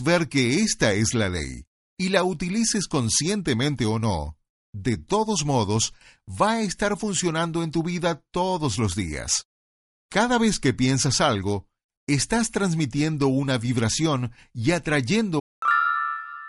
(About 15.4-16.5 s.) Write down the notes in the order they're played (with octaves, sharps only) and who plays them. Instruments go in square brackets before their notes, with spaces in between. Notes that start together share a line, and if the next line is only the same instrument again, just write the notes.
[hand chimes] E6
D6
F6
A6